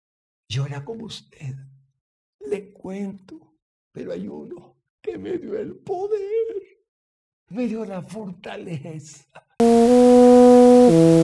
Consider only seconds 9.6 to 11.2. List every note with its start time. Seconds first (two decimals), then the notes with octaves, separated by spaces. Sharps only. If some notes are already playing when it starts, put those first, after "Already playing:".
Already playing: A#3
9.87 B3
10.90 E3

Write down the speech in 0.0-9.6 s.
yo era como usted. Le cuento, pero hay uno que me dio el poder, me dio la fortaleza